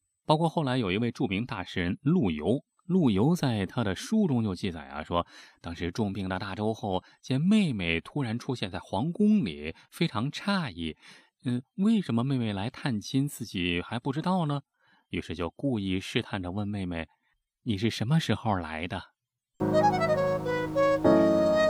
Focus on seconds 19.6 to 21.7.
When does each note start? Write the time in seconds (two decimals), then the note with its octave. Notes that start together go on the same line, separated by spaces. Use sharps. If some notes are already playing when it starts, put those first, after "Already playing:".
Already playing: G#1 G#2 F#3
19.73 D#5
19.82 G#5
19.91 F#5
19.99 E5
20.08 D#5
20.16 C#5
20.45 B4
20.75 C#5
21.04 F#2 E3 A3 C#4 D#5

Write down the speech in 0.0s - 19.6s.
包括后来有一位著名大诗人陆游，陆游在他的书中就记载啊，说当时重病的大周后见妹妹突然出现在皇宫里，非常诧异。嗯，为什么妹妹来探亲，自己还不知道呢？于是就故意试探着问妹妹：“你是什么时候来的？”